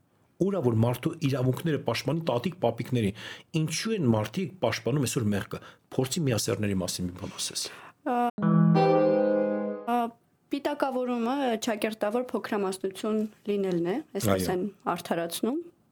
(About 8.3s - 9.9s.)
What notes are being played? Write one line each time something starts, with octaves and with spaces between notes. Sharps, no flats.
E3 G#3
D#4 G4 B4 C5
G#3